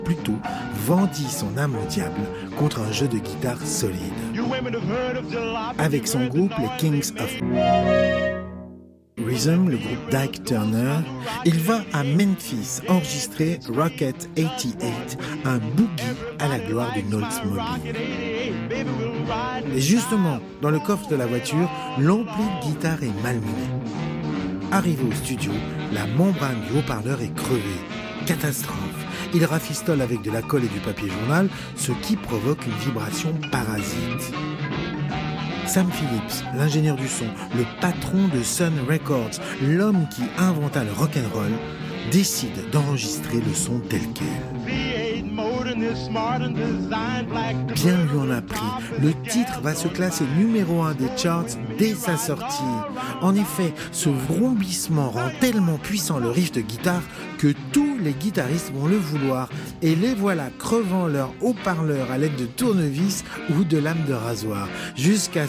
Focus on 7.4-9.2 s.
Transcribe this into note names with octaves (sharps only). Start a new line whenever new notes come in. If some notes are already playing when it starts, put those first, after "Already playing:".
Already playing: E2 B2 F#3
D#5 F5
C#5 D#5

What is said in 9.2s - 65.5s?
Rhythm, le groupe Dyke Turner, il va à Memphis enregistrer Rocket 88, un boogie à la gloire du Oldsmobile. Et justement, dans le coffre de la voiture, l'ampli de guitare est malmené. Arrivé au studio, la membrane du haut-parleur est crevée. Catastrophe. Il rafistole avec de la colle et du papier journal, ce qui provoque une vibration parasite. Sam Phillips, l'ingénieur du son, le patron de Sun Records, l'homme qui inventa le rock'n'roll, décide d'enregistrer le son tel quel. Bien lui en a pris. Le titre va se classer numéro un des charts dès sa sortie. En effet, ce vrombissement rend tellement puissant le riff de guitare que tous les guitaristes vont le vouloir. Et les voilà crevant leur haut-parleur à l'aide de tournevis ou de lames de rasoir. Jusqu'à